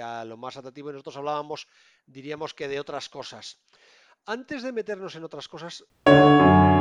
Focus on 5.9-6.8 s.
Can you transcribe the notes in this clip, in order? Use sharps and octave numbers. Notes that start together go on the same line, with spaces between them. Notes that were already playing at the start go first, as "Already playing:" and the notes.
D3 C#5
F#2